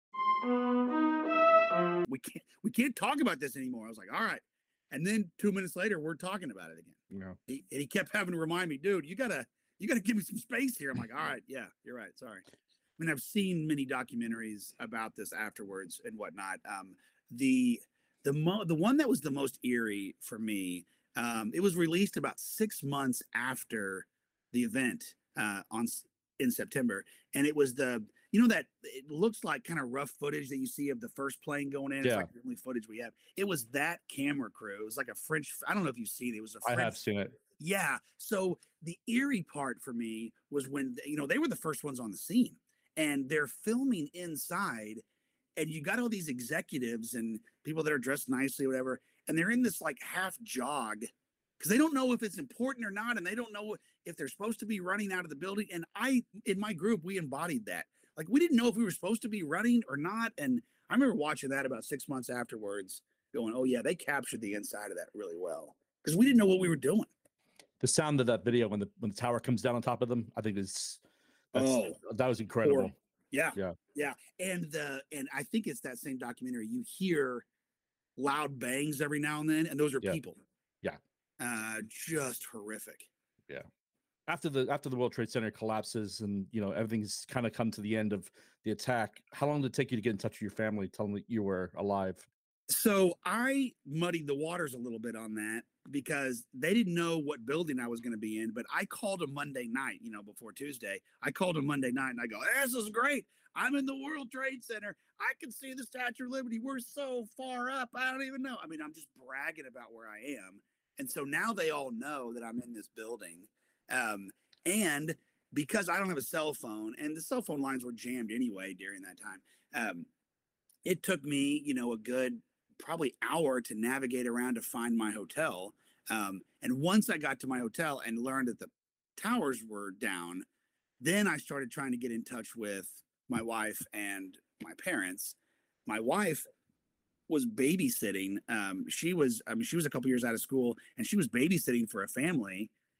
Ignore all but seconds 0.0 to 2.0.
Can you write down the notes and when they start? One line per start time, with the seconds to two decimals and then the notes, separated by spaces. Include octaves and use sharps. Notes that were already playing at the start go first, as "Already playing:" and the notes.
0.15 C6
0.46 B3
0.89 D#4
1.27 E5
1.73 F3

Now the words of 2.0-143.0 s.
We can't we can't talk about this anymore." I was like, "All right." And then two minutes later, we're talking about it again. Yeah. He, and he kept having to remind me, "Dude, you gotta you gotta give me some space here." I'm like, "All right, yeah, you're right. Sorry." I mean, I've seen many documentaries about this afterwards and whatnot. Um, the the mo- the one that was the most eerie for me um, it was released about six months after the event uh, on in september and it was the you know that it looks like kind of rough footage that you see of the first plane going in it's Yeah. like the only footage we have it was that camera crew it was like a french i don't know if you've seen it it was a I french have seen it. yeah. So the eerie part for me was when you know they were the first ones on the scene, and they're filming inside, and you got all these executives and people that are dressed nicely, whatever, and they're in this like half jog because they don't know if it's important or not, and they don't know if they're supposed to be running out of the building. And I, in my group, we embodied that. Like we didn't know if we were supposed to be running or not, and I remember watching that about six months afterwards, going, "Oh yeah, they captured the inside of that really well." Because we didn't know what we were doing. The sound of that video when the when the tower comes down on top of them, I think is that's, Oh. that was incredible. Horrible. Yeah. Yeah. Yeah. And the and I think it's that same documentary. You hear loud bangs every now and then, and those are Yeah. people. Yeah. Uh just horrific. Yeah. After the after the World Trade Center collapses and you know everything's kind of come to the end of the attack, how long did it take you to get in touch with your family, tell them that you were alive? So I muddied the waters a little bit on that because they didn't know what building I was going to be in. But I called a Monday night, you know, before Tuesday. I called a Monday night and I go, "This is great. I'm in the World Trade Center. I can see the Statue of Liberty. We're so far up. I don't even know. I mean, I'm just bragging about where I am. And so now they all know that I'm in this building. Um, and because I don't have a cell phone and the cell phone lines were jammed anyway during that time, um, it took me, you know, a good probably hour to navigate around to find my hotel. Um, and once I got to my hotel and learned that the towers were down, then I started trying to get in touch with my wife and my parents. My wife was babysitting. Um, she was, I mean, she was a couple years out of school and she was babysitting for a family.